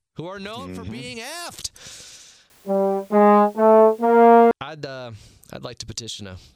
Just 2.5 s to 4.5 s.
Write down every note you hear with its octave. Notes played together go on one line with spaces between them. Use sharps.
G3
G#3
A3
A#3